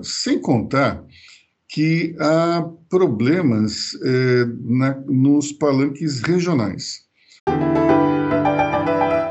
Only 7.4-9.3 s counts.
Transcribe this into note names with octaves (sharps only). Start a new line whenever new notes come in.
E2 D3 G4
E4
E4 A4
G2 D3 G4 B4
G2 D3 B4 E5
D5 G5
D5 G5
G2 E3 D5 G5
B4 E5
G5
E5